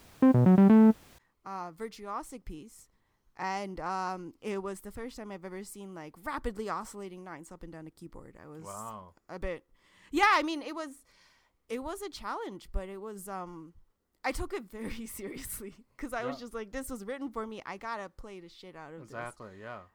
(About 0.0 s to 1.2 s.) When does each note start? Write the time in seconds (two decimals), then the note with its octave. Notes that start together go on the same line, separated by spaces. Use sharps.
0.22 C4
0.34 B2
0.46 F#3
0.58 G3
0.70 A3